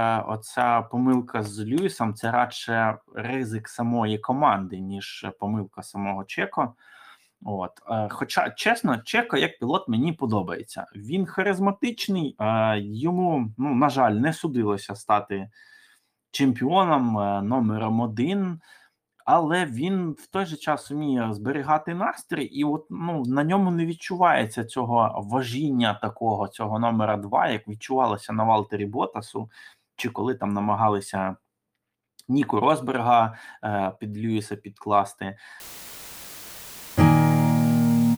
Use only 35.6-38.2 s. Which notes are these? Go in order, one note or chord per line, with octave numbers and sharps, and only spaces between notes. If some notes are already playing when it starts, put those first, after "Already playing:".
A#2 D#3 A#3 G#5